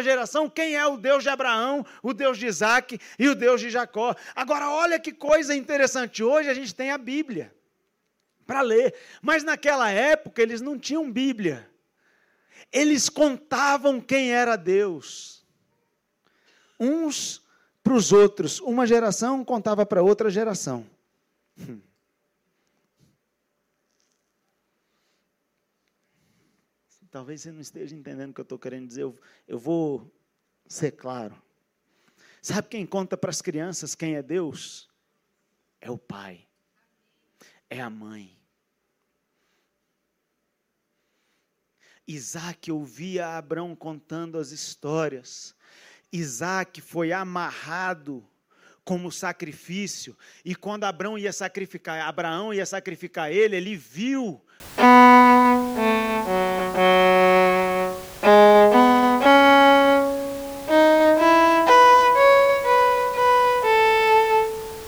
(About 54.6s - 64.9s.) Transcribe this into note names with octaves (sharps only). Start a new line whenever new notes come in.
B3
A3
F#3
F#3
G#3
B3
C#4
D#4
E4
B4
C#5
B4
B4
A4